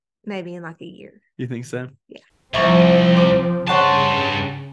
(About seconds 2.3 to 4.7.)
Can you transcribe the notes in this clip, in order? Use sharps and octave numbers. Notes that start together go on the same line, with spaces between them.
C2 F3 C4 E5 C#6 D6
D6
G2 C#3 C#5 F#5 A5 C6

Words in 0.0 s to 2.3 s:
maybe in like a year. You think so? Yeah.